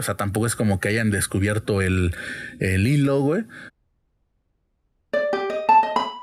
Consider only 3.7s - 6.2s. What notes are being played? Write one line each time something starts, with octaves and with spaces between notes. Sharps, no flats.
D5
G4
D#5
A5
D#5
B5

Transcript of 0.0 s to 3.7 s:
O sea, tampoco es como que hayan descubierto el, el hilo, güey.